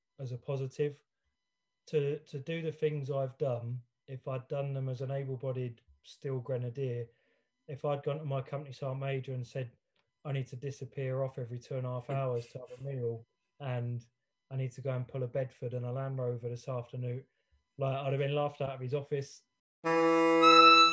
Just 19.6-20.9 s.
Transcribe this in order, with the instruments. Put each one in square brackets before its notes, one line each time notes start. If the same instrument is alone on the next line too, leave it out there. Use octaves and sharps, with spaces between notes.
[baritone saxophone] E3
[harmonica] E6